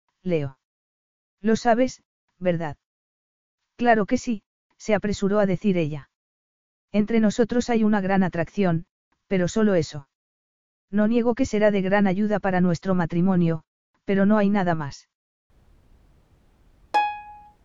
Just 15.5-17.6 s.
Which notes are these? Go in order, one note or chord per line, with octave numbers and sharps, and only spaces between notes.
G#5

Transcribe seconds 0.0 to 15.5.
Leo. Lo sabes, ¿verdad? Claro que sí, se apresuró a decir ella. Entre nosotros hay una gran atracción, pero solo eso. No niego que será de gran ayuda para nuestro matrimonio, pero no hay nada más.